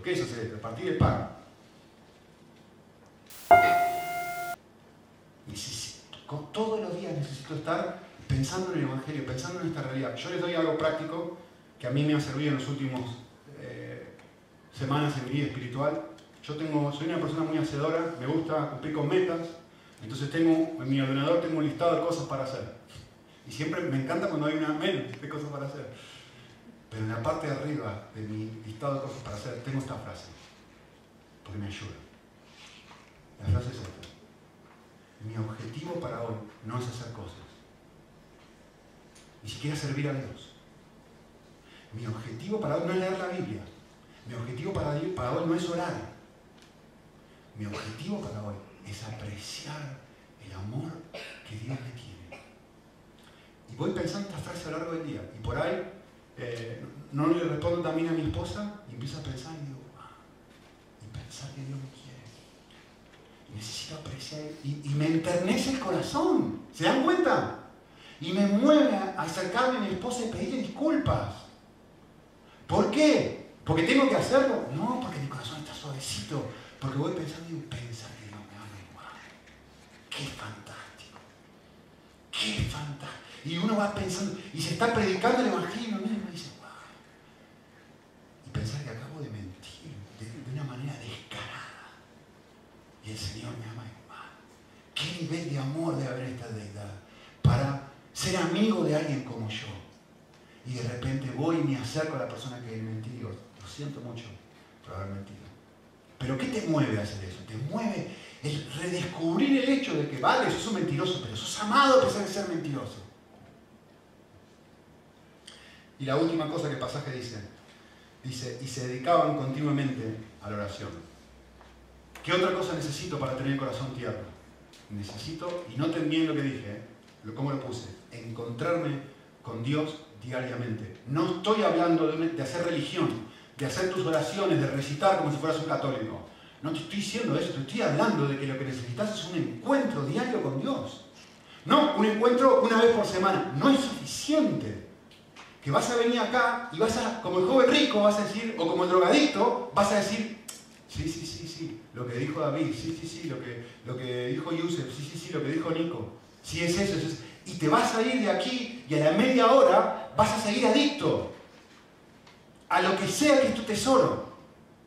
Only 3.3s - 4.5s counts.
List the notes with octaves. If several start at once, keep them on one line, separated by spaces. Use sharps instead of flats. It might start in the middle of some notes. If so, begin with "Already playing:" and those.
F5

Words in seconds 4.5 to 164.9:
Todos los días necesito estar pensando en el Evangelio, pensando en esta realidad. Yo les doy algo práctico que a mí me ha servido en los últimos semanas en mi vida espiritual. Yo tengo, soy una persona muy hacedora, me gusta cumplir con metas, entonces tengo, en mi ordenador tengo un listado de cosas para hacer. Y siempre me encanta cuando hay una mente de cosas para hacer. Pero en la parte de arriba de mi listado de cosas para hacer tengo esta frase, porque me ayuda. La frase es esta. Mi objetivo para hoy no es hacer cosas, ni siquiera servir a Dios. Mi objetivo para hoy no es leer la Biblia, mi objetivo para, hoy no es orar. Mi objetivo para hoy es apreciar el amor que Dios me tiene. Y voy pensando esta frase a lo largo del día. Y por ahí eh, no le respondo también a mi esposa y empiezo a pensar y digo, y pensar que Dios me quiere. Necesito apreciar y, me enternece el corazón. ¿Se dan cuenta? Y me mueve a acercarme a mi esposa y pedirle disculpas. ¿Por qué? ¿Porque tengo que hacerlo? No, porque mi corazón está suavecito. Porque voy pensando y pensar que Dios me ama igual. ¡Qué fantástico! ¡Qué fantástico! Y uno va pensando, y se está predicando el Evangelio, y dice, wow. Y pensar que acabo de mentir de, una manera descarada de amor debe haber esta deidad para ser amigo de alguien como yo? Y de repente voy y me acerco a la persona que mentí y lo siento mucho por haber mentido. Pero ¿qué te mueve a hacer eso? Te mueve el redescubrir el hecho de que, vale, sos un mentiroso, pero sos amado a pesar de ser mentiroso. Y la última cosa que el pasaje dice, dice, y se dedicaban continuamente a la oración. ¿Qué otra cosa necesito para tener el corazón tierno? Necesito, y no bien lo que dije, ¿eh? ¿cómo lo puse? Encontrarme con Dios diariamente. No estoy hablando de, de hacer religión, de hacer tus oraciones, de recitar como si fueras un católico. No te estoy diciendo eso, te estoy hablando de que lo que necesitas es un encuentro diario con Dios. No, un encuentro una vez por semana. No es suficiente que vas a venir acá y vas a, como el joven rico, vas a decir, o como el drogadicto, vas a decir, sí, sí, sí, sí, lo que dijo David, sí, sí, sí, lo que, lo que dijo Yusef, sí, sí, sí, lo que dijo Nico. Sí, es eso, es eso. Y te vas a ir de aquí y a la media hora vas a seguir adicto a lo que sea que es tu tesoro.